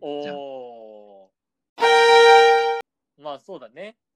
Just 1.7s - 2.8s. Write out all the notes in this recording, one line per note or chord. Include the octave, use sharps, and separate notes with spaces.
A#4 G5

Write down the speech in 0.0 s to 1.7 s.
おお。